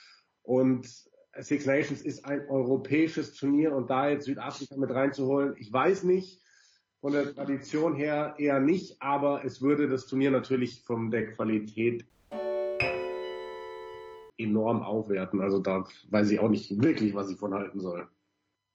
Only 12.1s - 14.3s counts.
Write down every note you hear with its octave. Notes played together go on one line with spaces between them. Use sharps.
A3 F#4 D5 F#5
F#4 A4 C5 F5 B5 D#7